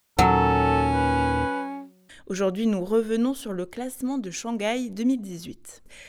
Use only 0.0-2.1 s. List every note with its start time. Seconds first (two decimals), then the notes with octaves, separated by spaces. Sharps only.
0.19 D#2 A#2 F#3 C#4 A4
0.94 B4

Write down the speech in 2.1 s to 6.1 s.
Aujourd'hui, nous revenons sur le classement de Shanghai 2018.